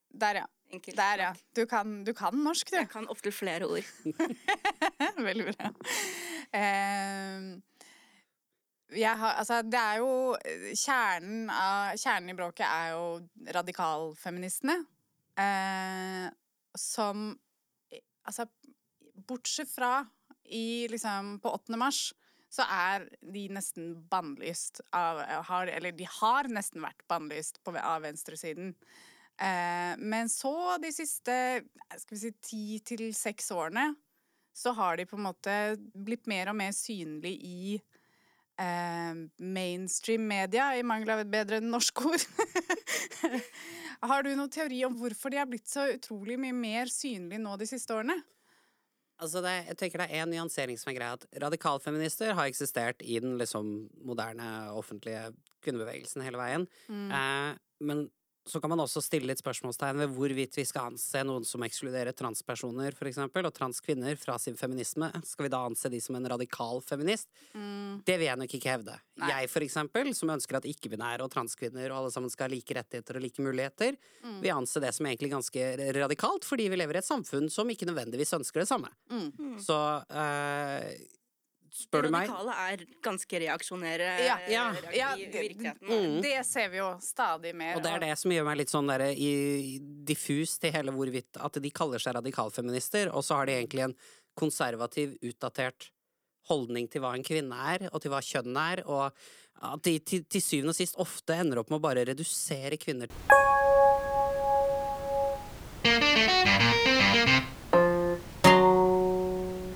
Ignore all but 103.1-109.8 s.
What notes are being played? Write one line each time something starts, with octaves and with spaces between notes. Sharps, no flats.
C#5 G#5
A#3
D4
A3
F#4
G2
A#2
A#4
C4
G2
A#3
C3
F3
F#3 D#5 A5 A#5 C6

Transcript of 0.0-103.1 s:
Der, ja. Enkelt. Der, ja. Du kan, du kan norsk, du. Jeg kan opptil flere ord. Veldig bra. Jeg har, altså, det er jo Kjernen, av, kjernen i bråket er jo radikalfeministene. Eh, som Altså, bortsett fra i liksom På 8. mars så er de nesten bannlyst av har, Eller de har nesten vært bannlyst på, av venstresiden. Eh, men så de siste skal vi si, ti til seks årene så har de på en måte blitt mer og mer synlig i eh, mainstream media, i mangel av et bedre norsk ord. har du noen teori om hvorfor de har blitt så utrolig mye mer synlige nå de siste årene? Altså det, jeg tenker det er en nyansering som er greia. At radikalfeminister har eksistert i den liksom moderne offentlige kvinnebevegelsen hele veien. Eh, men så kan man også stille litt spørsmålstegn ved hvorvidt vi skal anse noen som ekskluderer transpersoner, for eksempel, og transkvinner fra sin feminisme. Skal vi da anse de som en radikal feminist? Det vil jeg nok ikke hevde. Jeg, for eksempel, som ønsker at ikke-binære og transkvinner og alle sammen skal ha like rettigheter og like muligheter, vil anse det som egentlig ganske radikalt, fordi vi lever i et samfunn som ikke nødvendigvis ønsker det samme. Så eh, spør du meg Radikale er ganske reaksjonære Ja, ja, i det- virkeligheten. Det ser vi jo stadig mer. Og det er det som gjør meg litt sånn der, i, diffus til hele hvorvidt at de kaller seg radikalfeminister, og så har de egentlig en konservativ, utdatert holdning til hva en kvinne er, og til hva kjønn er, og at de til, til syvende og sist ofte ender opp med å bare redusere kvinner